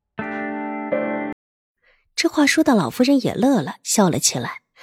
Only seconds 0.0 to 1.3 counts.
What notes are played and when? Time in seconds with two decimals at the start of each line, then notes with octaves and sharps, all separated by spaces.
0.19 A3 D4 G4
0.92 A3 D4 G4 C5 D5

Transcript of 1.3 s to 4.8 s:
这话说的老夫人也乐了，笑了起来。